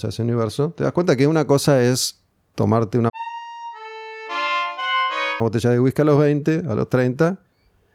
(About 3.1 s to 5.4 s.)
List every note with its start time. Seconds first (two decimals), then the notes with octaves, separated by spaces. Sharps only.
3.15 A#5
3.75 A4
4.29 D4 F4
4.78 C5 F#5 C6
5.10 D#4 B4 C#5